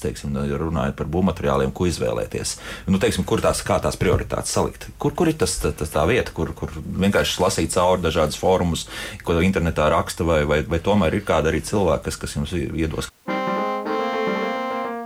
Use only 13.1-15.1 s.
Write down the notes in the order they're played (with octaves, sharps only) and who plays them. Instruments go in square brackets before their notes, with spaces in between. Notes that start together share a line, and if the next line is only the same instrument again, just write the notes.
[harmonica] D#3 C4 [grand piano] G3
[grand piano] G3
G#3
[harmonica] D#3 C4 [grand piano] A3
[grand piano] A#3
A3
G3
A3
A#3
A#3
A#3
A#3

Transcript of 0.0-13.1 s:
teiksim, runājot par būvmateriāliem, ko izvēlēties. Nu, teiksim, kur tās, tās prioritātes salikt? Kur, kur ir tas, tas tā vieta, kur, kur vienkārši lasīt cauri dažādas formulas, ko internetā raksta, vai, vai, vai tomēr ir kāda arī cilvēka, kas, kas jums iedos